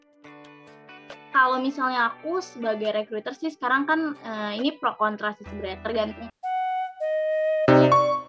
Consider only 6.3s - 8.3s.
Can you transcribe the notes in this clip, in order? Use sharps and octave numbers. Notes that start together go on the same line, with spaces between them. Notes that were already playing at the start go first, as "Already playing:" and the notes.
F#5
D#5
C3 D#4 D5
C#6